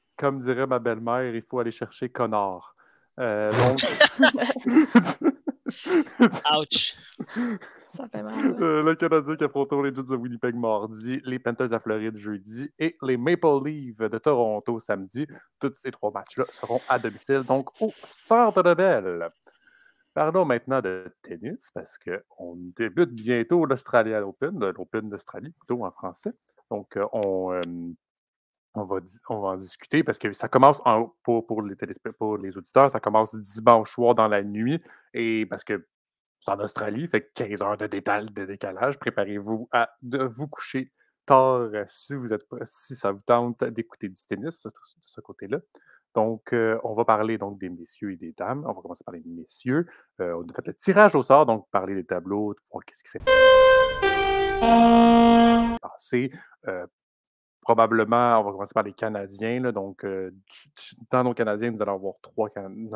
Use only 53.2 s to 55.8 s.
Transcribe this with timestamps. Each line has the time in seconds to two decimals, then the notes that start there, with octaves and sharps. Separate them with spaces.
53.27 C5
54.02 G4
54.62 A#3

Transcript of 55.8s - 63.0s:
passé. Probablement, on va commencer par les Canadiens. donc, dans nos Canadiens, nous allons avoir trois.